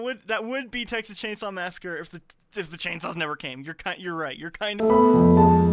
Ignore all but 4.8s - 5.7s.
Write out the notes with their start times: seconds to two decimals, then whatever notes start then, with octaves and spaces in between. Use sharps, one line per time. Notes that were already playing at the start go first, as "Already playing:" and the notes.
Already playing: A3
4.90 B3 B5
5.13 F2
5.37 G#3 A5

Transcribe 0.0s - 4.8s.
would that would be Texas Chainsaw Massacre if the if the chainsaws never came. You're kind you're right. You're kind